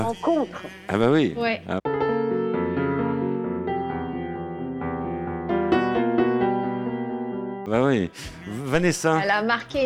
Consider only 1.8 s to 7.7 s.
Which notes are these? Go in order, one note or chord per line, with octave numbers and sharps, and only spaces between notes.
C#3 A4
G#4
A4
A#3
F#3
F2
C#3
A#3
F#3
F2
C3 G4
E2
F3
E2
C3
E2
F3
E2
G3 F4
B2 F#4
A#3 F4
B2 F#4
G3 G4
B2
A#3
B2
G3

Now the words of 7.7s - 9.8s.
bah oui. Vanessa, Elle a marqué